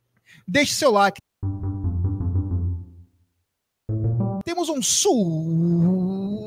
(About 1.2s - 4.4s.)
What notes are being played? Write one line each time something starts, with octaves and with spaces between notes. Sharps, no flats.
G2
G2
F2
G2
F2
G2
F2
A2
A#2
G3